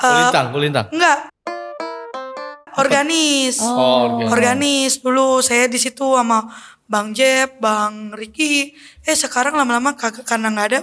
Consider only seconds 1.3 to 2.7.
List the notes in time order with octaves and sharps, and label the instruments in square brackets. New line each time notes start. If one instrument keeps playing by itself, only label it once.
[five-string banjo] F4 [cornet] D5
[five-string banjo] E4 [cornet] A#4
[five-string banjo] C4 [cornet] C5
[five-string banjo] D4